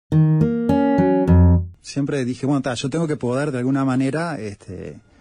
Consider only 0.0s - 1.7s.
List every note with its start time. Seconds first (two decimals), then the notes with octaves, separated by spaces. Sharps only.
0.12 D#3
0.41 A#3
0.69 C#4
0.98 F#3
1.27 F2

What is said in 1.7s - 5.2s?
Siempre dije, bueno, ta, yo tengo que poder de alguna manera este,